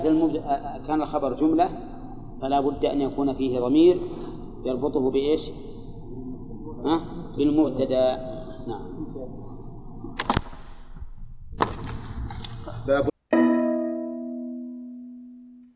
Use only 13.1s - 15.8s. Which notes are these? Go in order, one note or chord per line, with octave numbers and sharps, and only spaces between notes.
B3 E4 D#5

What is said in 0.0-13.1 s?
المبد... كان الخبر جملة فلا بد أن يكون فيه ضمير يربطه بإيش؟ ها؟ بالمبتدأ نعم باب